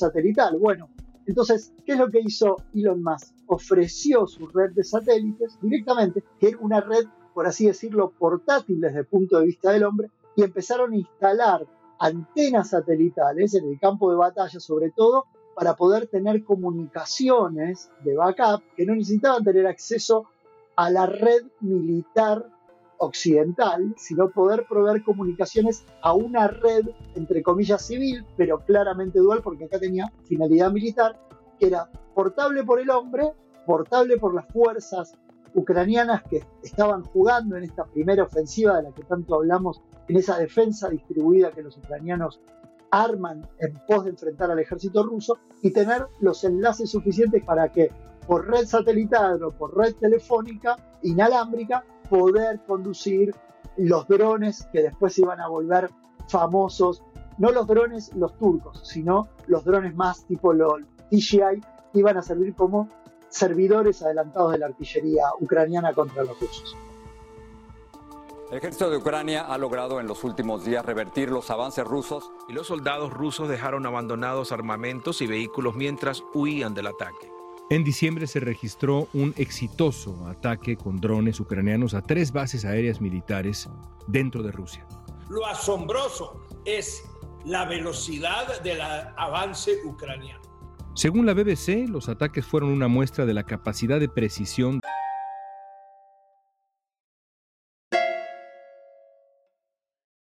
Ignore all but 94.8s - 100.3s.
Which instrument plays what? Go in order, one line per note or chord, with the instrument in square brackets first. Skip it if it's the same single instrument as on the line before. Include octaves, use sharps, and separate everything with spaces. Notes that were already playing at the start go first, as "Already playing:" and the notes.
[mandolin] D5 G5 G#5 A#5
[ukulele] C#5 E5 F5